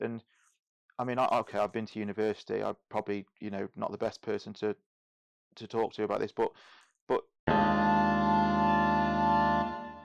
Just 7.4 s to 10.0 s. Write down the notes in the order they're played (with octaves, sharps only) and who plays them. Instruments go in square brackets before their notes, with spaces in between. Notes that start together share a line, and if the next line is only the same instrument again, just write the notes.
[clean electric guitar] D#2 G#3 [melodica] D4 F4 A5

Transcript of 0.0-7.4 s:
And I mean, okay, I've been to university. I'm probably you know not the best person to to talk to about this, but but